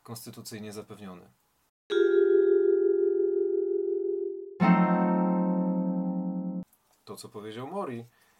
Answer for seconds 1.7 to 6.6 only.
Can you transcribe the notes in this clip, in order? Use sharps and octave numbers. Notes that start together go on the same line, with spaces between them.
F4 G4 G#4
F3 F#3 A3 C4 D#4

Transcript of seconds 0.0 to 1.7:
konstytucyjnie zapewniony.